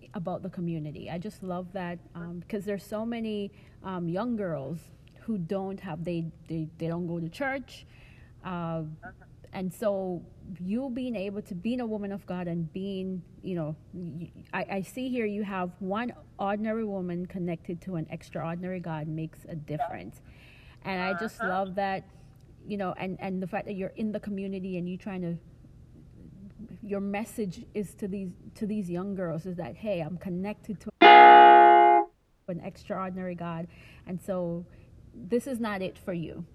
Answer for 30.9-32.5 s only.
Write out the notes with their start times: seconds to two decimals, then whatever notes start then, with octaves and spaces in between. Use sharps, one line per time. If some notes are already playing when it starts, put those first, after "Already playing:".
31.02 F4 G#4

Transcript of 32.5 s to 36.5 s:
an extraordinary God, and so this is not it for you.